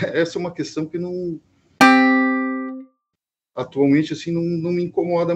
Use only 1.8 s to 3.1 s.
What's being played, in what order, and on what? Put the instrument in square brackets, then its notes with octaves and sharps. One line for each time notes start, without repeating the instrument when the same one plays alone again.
[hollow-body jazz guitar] C4 [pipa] G4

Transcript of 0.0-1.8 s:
essa é uma questão que não,